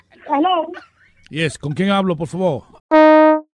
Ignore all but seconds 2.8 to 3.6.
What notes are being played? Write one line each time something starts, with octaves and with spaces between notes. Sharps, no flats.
D#4